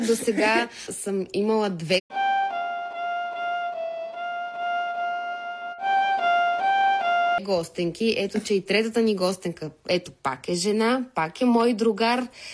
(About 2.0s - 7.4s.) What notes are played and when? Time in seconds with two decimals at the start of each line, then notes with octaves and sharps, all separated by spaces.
2.12 G5
2.53 F5
2.94 F5
3.35 F5
3.76 E5
4.16 F5
4.57 F5
4.98 F5
5.81 G5
6.21 F5
6.62 G5
7.03 F5